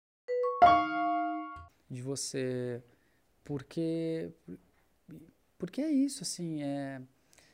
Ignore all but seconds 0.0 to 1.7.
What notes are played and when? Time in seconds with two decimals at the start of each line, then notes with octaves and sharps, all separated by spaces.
0.28 B4
0.43 C#6
0.62 D#4 F5 C#6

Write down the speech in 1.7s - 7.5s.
de você porque porque é isso assim, é